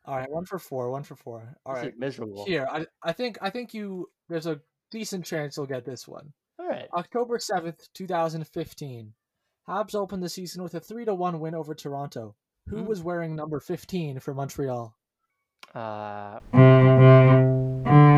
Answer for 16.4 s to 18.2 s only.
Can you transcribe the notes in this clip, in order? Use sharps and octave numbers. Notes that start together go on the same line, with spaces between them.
C3
C3
D3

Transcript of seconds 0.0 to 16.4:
All right, one for four. One for four. All this right, is miserable. here. I I think I think you. There's a decent chance you'll get this one. All right. October seventh, two thousand fifteen. Habs opened the season with a three to one win over Toronto. Who Hmm. was wearing number fifteen for Montreal? Uh.